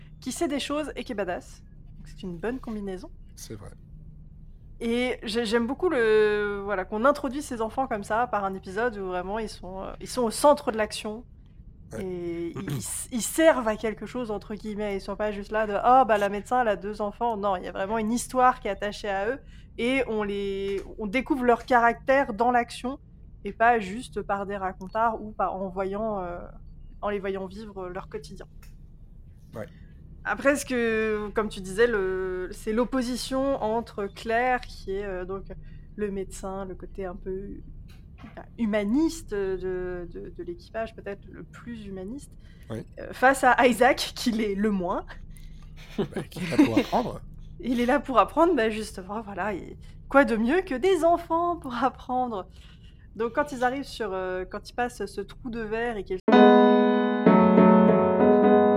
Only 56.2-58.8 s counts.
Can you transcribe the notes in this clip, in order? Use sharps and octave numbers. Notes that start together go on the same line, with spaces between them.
A3
G#3 B3
F#3 A3
F#3 A3
F#3 A3
G#3 B3
G#3 B3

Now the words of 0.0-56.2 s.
qui sait des choses et qui est badass. C'est une bonne combinaison. C'est vrai. Et j'ai- j'aime beaucoup le voilà qu'on introduit ces enfants comme ça par un épisode où vraiment ils sont euh, ils sont au centre de l'action Ouais. et ils, servent à quelque chose entre guillemets. Ils sont pas juste là de oh bah la médecin elle a deux enfants. Non, il y a vraiment une histoire qui est attachée à eux et on les on découvre leur caractère dans l'action et pas juste par des racontards ou par en voyant euh, en les voyant vivre leur quotidien. Ouais. Après, ce que, comme tu disais, c'est l'opposition entre Claire, qui est euh, donc le médecin, le côté un peu humaniste de, de, de l'équipage, peut-être le plus humaniste, euh, face à Isaac, qui l'est le moins. Bah, qui est là pour apprendre. Il est là pour apprendre, bah justement, voilà. et quoi de mieux que des enfants pour apprendre Donc quand ils arrivent sur, euh, quand ils passent ce trou de verre et qu'ils